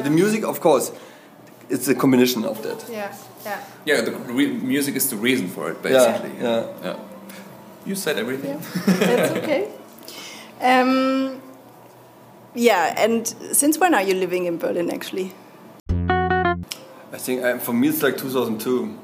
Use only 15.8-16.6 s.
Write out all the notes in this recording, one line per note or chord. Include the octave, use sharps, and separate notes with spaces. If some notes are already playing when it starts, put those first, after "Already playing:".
F2
F#4
F#4
F4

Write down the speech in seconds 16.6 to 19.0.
I think um, for me it's like 2002.